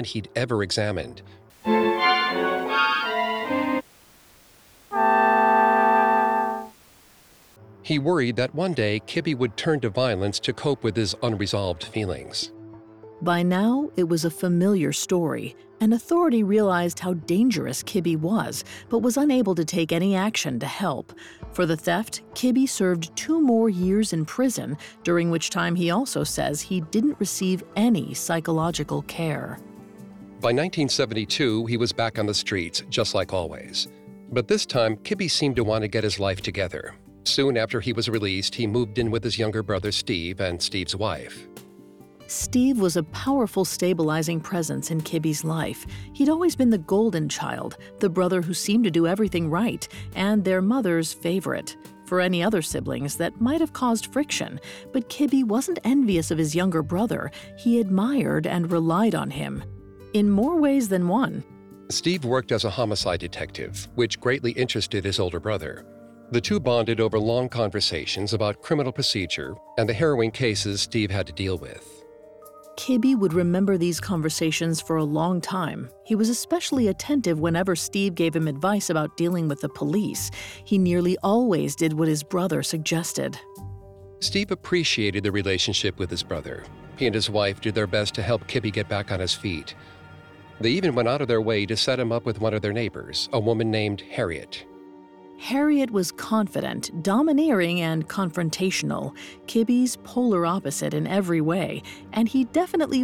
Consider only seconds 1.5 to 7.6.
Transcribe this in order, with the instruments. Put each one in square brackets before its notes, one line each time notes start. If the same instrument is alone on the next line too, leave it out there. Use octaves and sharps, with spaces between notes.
[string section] A3 F4 A4 C5 C#5 A5
F#5 C6 D6 F6 A6 C7
F2 F#3 C#5 F#5
A5 C#6 D#6 F6 G6 G#6
A3 F5 B5 A#6
C4 D4 D#4 C5
[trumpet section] A3 B3 G4 A5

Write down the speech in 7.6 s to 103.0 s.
He worried that one day Kibbe would turn to violence to cope with his unresolved feelings. By now, it was a familiar story, and authority realized how dangerous Kibbe was, but was unable to take any action to help. For the theft, Kibbe served two more years in prison, during which time he also says he didn't receive any psychological care. By 1972, he was back on the streets, just like always. But this time, Kibbe seemed to want to get his life together. Soon after he was released, he moved in with his younger brother Steve and Steve's wife. Steve was a powerful stabilizing presence in Kibbe's life. He'd always been the golden child, the brother who seemed to do everything right, and their mother's favorite. For any other siblings, that might have caused friction, but Kibbe wasn't envious of his younger brother. He admired and relied on him. In more ways than one. Steve worked as a homicide detective, which greatly interested his older brother. The two bonded over long conversations about criminal procedure and the harrowing cases Steve had to deal with. Kibbe would remember these conversations for a long time. He was especially attentive whenever Steve gave him advice about dealing with the police. He nearly always did what his brother suggested. Steve appreciated the relationship with his brother. He and his wife did their best to help Kibbe get back on his feet. They even went out of their way to set him up with one of their neighbors, a woman named Harriet. Harriet was confident, domineering, and confrontational, Kibbe's polar opposite in every way, and he definitely